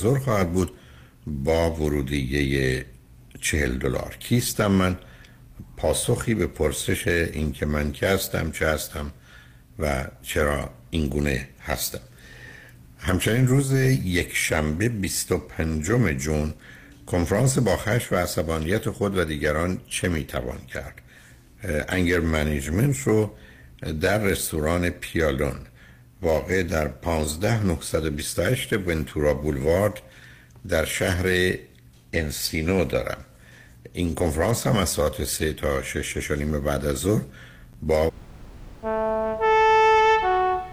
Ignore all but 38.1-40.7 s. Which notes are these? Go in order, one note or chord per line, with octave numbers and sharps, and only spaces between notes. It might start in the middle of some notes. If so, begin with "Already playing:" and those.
A3
A4
F#4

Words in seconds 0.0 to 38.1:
ظهر خواهد بود با ورودیه 40 دلار. کیستم من پاسخی به پرسش این که من که هستم چه هستم و چرا این گونه هستم. همچنین روز یک شنبه 25 جون کنفرانس با خش و عصبانیت خود و دیگران چه می‌توان کرد؟ anger management رو در رستوران پیالون واقع در 15928 ونتورا Boulevard در شهر انسینو دارم. این کنفرانس هم از ساعت سه تا شش شش بعد از ظهر با